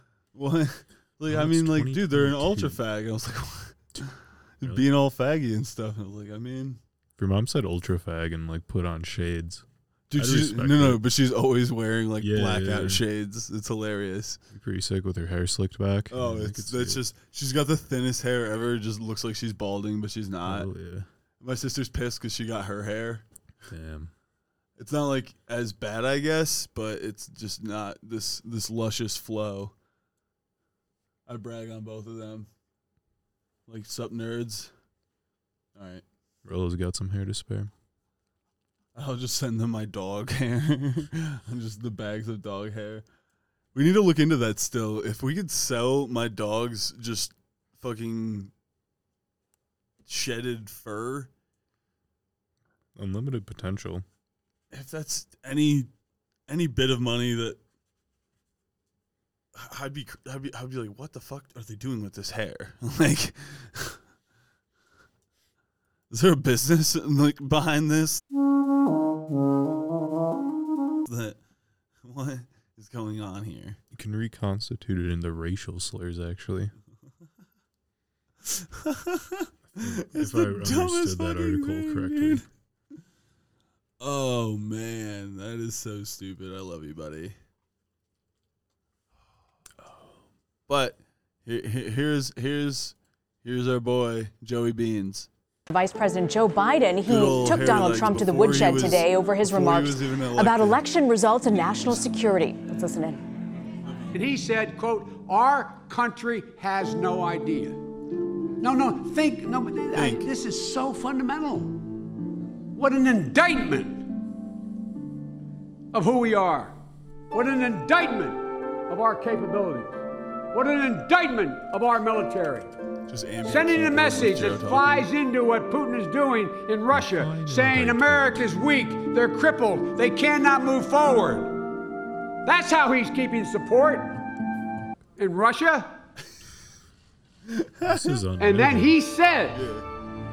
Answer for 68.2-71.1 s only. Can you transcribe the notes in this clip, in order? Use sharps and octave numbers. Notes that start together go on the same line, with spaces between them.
C#4
C#4
D#3
D#3
C#3
D#3
E3
D#3
D#3
E3
C#4
D#4
D#4
C#4
D#4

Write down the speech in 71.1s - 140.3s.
That what is going on here? You can reconstitute it into racial slurs, actually. If I understood that article thing, correctly. dude. Oh man, that is so stupid. I love you, buddy. Oh. But he- he- here's here's here's our boy Joey Beans. Vice President Joe Biden, he Good took Donald Trump to the woodshed was- today over his remarks about election results and national security. Let's listen in. And he said, quote, our country has no idea. No, no, think, no, but I- this is so fundamental. What an indictment of who we are. What an indictment of our capabilities. What an indictment of our military. Sending a message that flies into what Putin is doing in Russia, saying. America's weak, they're crippled, they cannot move forward. That's how he's keeping support in Russia. And then he said,